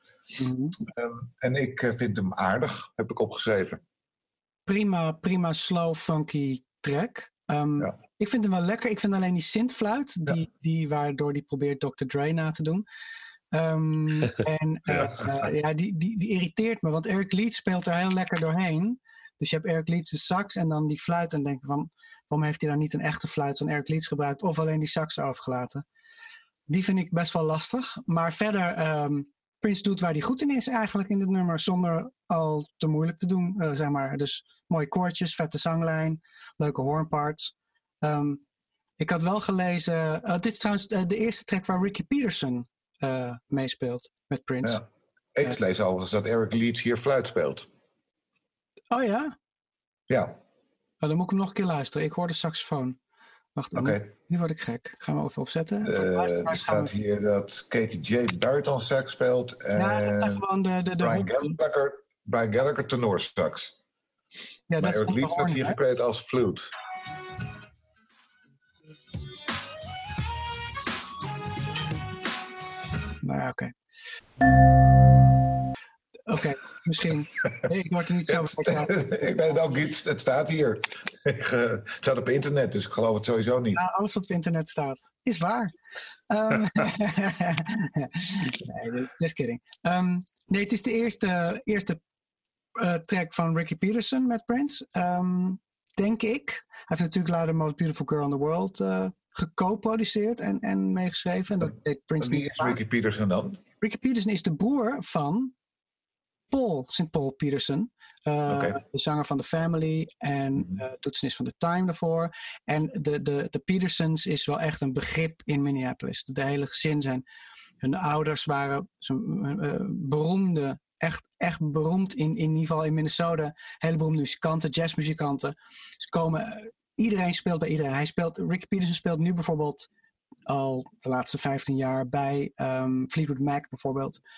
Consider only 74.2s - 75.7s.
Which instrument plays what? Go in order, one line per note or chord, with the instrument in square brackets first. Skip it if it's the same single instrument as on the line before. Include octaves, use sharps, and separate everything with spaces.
[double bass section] C2 C3 [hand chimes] C4 F5 A6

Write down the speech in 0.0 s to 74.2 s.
Mhm. Ehm, en ik vind hem aardig, heb ik opgeschreven. Prima, prima slow funky track. Ehm, Ja. Ik vind hem wel lekker. Ik vind alleen die synthfluit, die, die waardoor die probeert Dr. Dre na te doen. Ehm, en eh, Ja. eh, ja, die, die, die irriteert me, want Eric Leeds speelt er heel lekker doorheen. Dus je hebt Eric Leeds de sax en dan die fluit. En denk ik van, waarom heeft hij dan niet een echte fluit van Eric Leeds gebruikt? Of alleen die sax overgelaten? Die vind ik best wel lastig. Maar verder, ehm, Prince doet waar hij goed in is eigenlijk in dit nummer. Zonder al te moeilijk te doen, eh, zeg maar. Dus mooie koortjes, vette zanglijn, leuke hornparts. Ehm, ik had wel gelezen, eh, dit is trouwens eh, de eerste track waar Ricky Peterson eh, meespeelt met Prince. Ja. Ik lees overigens dat Eric Leeds hier fluit speelt. Oh ja? Ja, Oh, dan moet ik hem nog een keer luisteren. Ik hoor de saxofoon. Wacht, oké. nu, nu word ik gek. Ik ga hem even opzetten. Er staat we- hier dat Katie J. baritone sax speelt. En Ja, dat gewoon de, de, de Brian Gallagher, Brian Gallagher tenor sax. Ja, maar dat is Eric Leeds staat hier gecreëerd als flute. Ja, oké.